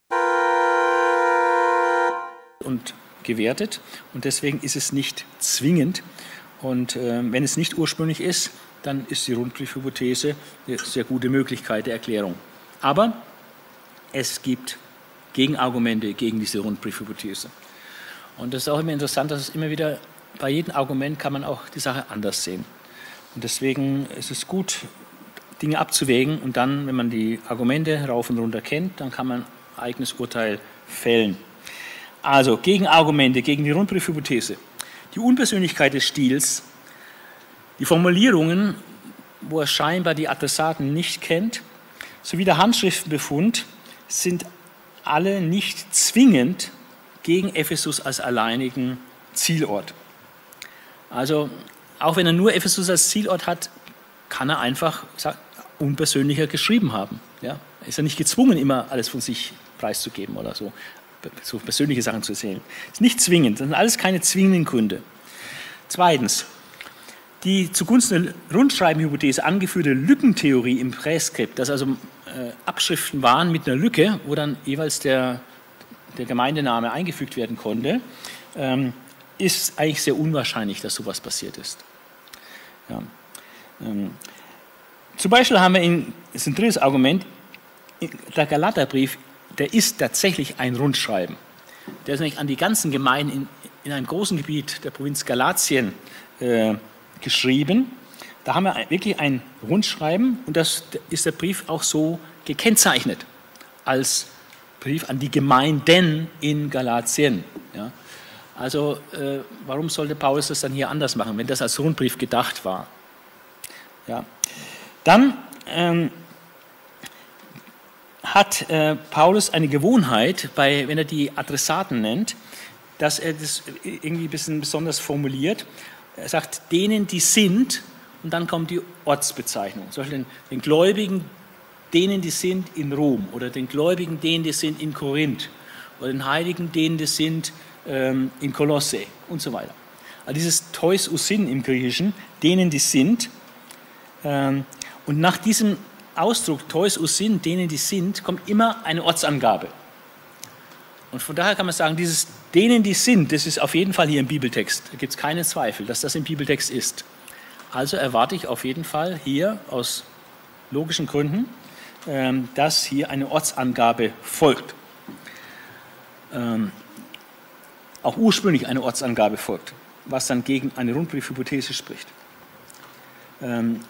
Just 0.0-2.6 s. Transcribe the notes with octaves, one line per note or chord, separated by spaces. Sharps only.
F4 A#4 B4 G5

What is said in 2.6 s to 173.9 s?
und gewertet und deswegen ist es nicht zwingend. Und äh, wenn es nicht ursprünglich ist, dann ist die Rundbriefhypothese eine sehr gute Möglichkeit der Erklärung. Aber es gibt Gegenargumente gegen diese Rundbriefhypothese. Und das ist auch immer interessant, dass es immer wieder bei jedem Argument kann man auch die Sache anders sehen. Und deswegen ist es gut, Dinge abzuwägen und dann, wenn man die Argumente rauf und runter kennt, dann kann man ein eigenes Urteil fällen. Also Gegenargumente gegen die Rundbriefhypothese. Die Unpersönlichkeit des Stils, die Formulierungen, wo er scheinbar die Adressaten nicht kennt, sowie der Handschriftenbefund sind alle nicht zwingend gegen Ephesus als alleinigen Zielort. Also auch wenn er nur Ephesus als Zielort hat, kann er einfach unpersönlicher geschrieben haben. Ja? Er ist ja nicht gezwungen, immer alles von sich preiszugeben oder so, so persönliche Sachen zu erzählen. Ist nicht zwingend, das sind alles keine zwingenden Gründe. Zweitens, die zugunsten der Rundschreibenhypothese angeführte Lückentheorie im Präskript, dass also äh, Abschriften waren mit einer Lücke, wo dann jeweils der, der Gemeindename eingefügt werden konnte, ähm, ist eigentlich sehr unwahrscheinlich, dass sowas passiert ist. Ja. Ähm, zum Beispiel haben wir in, ist ein drittes Argument, der Galaterbrief, der ist tatsächlich ein Rundschreiben. Der ist nämlich an die ganzen Gemeinden in, in einem großen Gebiet der Provinz Galatien äh, geschrieben. Da haben wir wirklich ein Rundschreiben und das ist der Brief auch so gekennzeichnet als Brief an die Gemeinden in Galatien. Ja. Also äh, warum sollte Paulus das dann hier anders machen, wenn das als Rundbrief gedacht war? Ja. Dann ähm, hat äh, Paulus eine Gewohnheit, bei, wenn er die Adressaten nennt, dass er das irgendwie ein bisschen besonders formuliert. Er sagt, denen, die sind, und dann kommt die Ortsbezeichnung. Zum Beispiel den, den Gläubigen, denen, die sind in Rom, oder den Gläubigen, denen, die sind in Korinth, oder den Heiligen, denen, die sind ähm, in Kolosse und so weiter. Also dieses Tois Usin im Griechischen, denen die sind. Ähm, und nach diesem Ausdruck Tois Usin, denen die sind, kommt immer eine Ortsangabe. Und von daher kann man sagen, dieses denen die sind, das ist auf jeden Fall hier im Bibeltext. Da gibt es keinen Zweifel, dass das im Bibeltext ist. Also erwarte ich auf jeden Fall hier aus logischen Gründen, ähm, dass hier eine Ortsangabe folgt. Ähm, auch ursprünglich eine Ortsangabe folgt, was dann gegen eine Rundbriefhypothese spricht. Ähm,